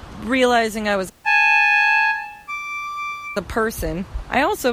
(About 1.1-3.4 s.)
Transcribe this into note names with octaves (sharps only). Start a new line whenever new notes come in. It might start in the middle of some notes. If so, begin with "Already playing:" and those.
G#5 A5
D6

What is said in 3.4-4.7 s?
a person. I also